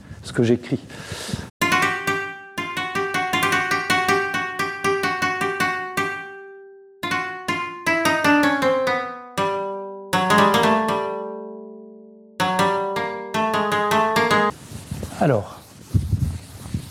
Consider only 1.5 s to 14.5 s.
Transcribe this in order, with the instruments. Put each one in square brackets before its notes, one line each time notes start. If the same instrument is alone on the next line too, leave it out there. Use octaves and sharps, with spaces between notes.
[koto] F4
F#4
G4
G4
F4
F#4
G4
F#4
F4
G4
F#4
G4
F#4
G4
F#4
G4
G4
F#4
F#4
G4
F#4
G4
F4
F#4
F4
E4
D#4
D4
C#4
C4
B3
G3
F#3
G#3
G3
A#3
A3
G3
F#3
G3
A#3
A3
G#3
G#3
A3
A#3
G#3